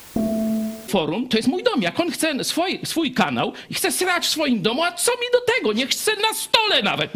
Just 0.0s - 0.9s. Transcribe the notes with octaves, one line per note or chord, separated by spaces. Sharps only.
A3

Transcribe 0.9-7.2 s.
forum to jest mój dom. Jak on chce swój, swój kanał i chce srać w swoim domu, a co mi do tego? Niech chce na stole nawet